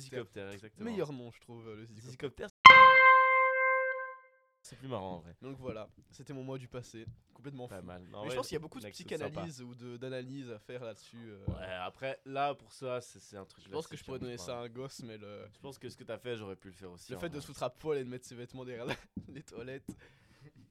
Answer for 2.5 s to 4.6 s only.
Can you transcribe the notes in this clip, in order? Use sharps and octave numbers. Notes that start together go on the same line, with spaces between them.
C5 C6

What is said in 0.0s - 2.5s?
zizicoptère, exactement. Meilleur nom, je trouve, le zizicoptère.